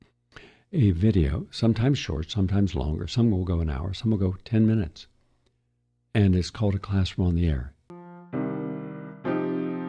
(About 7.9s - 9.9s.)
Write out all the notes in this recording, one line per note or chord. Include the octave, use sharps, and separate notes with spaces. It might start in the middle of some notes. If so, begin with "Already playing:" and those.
Already playing: F3
C2 C3 D#3 G3
C3 F3 C4 D#4 G4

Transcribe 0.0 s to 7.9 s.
a video, sometimes short, sometimes longer. Some will go an hour, some will go 10 minutes. And it's called A Classroom on the Air.